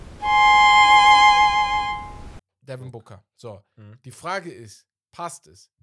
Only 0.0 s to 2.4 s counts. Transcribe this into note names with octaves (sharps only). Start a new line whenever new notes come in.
G#5 C6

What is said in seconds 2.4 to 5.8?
Devin Booker. So, Mhm. die Frage ist, passt es?